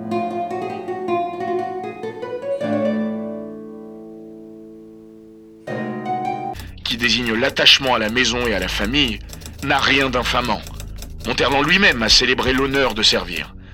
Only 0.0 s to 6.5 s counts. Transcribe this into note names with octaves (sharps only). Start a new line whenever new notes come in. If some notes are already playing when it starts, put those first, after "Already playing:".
Already playing: A2 F3 G#3 B3
F4
F4
F#4
G#4
G4
F#4
F4
F4
F#4
F4
F#4
G#4
A4
B4
C#5
A2 E3 A3 D4 F4 D5
C#5
D5
D2 C3 D#3 G#3 D#5
F#5
G5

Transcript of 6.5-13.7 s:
qui désigne l'attachement à la maison et à la famille, n'a rien d'infamant. Monterland lui-même a célébré l'honneur de servir.